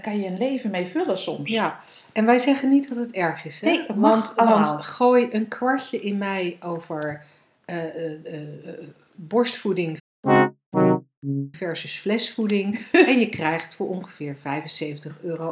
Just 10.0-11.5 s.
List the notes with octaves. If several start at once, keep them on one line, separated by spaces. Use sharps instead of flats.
C#3 G#3 C4 D#4 F#4
C3 D#3 F#3
C#3